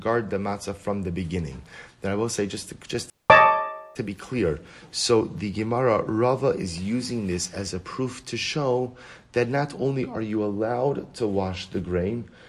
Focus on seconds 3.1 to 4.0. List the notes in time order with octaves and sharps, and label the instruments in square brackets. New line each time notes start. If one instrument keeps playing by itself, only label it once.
[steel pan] C#5 D#5 A5 D6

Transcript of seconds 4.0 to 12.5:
to be clear. So the Gemara Rava is using this as a proof to show that not only are you allowed to wash the grain,